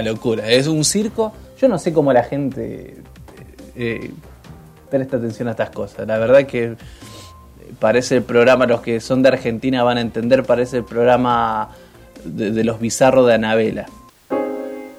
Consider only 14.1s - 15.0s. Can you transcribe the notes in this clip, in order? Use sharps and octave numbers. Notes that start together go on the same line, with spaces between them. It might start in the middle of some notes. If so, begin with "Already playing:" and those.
C4 C#4 D#4 G#4 C#5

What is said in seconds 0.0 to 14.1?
locura. Es un circo. Yo no sé cómo la gente eh, presta atención a estas cosas. La verdad que parece el programa, los que son de Argentina van a entender, parece el programa de, los bizarros de Anabela,